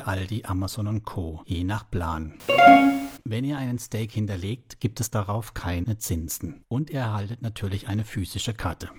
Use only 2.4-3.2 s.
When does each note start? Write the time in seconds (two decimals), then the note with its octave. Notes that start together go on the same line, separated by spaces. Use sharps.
2.50 C#5
2.58 F5
2.67 C#4